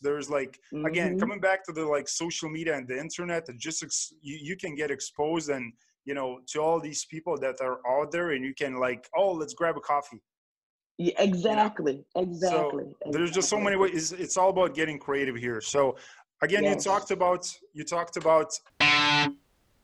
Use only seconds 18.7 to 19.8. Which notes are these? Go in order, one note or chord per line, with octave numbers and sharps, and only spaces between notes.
D3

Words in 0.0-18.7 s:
There's like mm-hmm. again coming back to the like social media and the internet just ex- you, you can get exposed and you know to all these people that are out there and you can like oh let's grab a coffee. Yeah, exactly exactly so there's just so many ways it's, it's all about getting creative here. So again you talked about you talked about